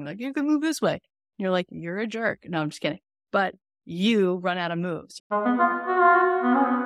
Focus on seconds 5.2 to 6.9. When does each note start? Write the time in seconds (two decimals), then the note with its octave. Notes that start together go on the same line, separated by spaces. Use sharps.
5.31 G#3
5.45 B3
5.59 F4
5.87 F#4
6.00 F4
6.15 F#4
6.43 B3
6.54 C#4
6.66 B3